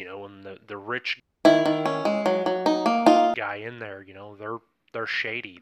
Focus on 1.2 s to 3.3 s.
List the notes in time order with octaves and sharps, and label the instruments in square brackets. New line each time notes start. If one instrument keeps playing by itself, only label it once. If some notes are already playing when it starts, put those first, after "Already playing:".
[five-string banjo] D#3 E4
D#3
C#4
G#3
F#3
F#3
D#4
A#3
D#4 F4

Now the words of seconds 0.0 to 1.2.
you know, and the the rich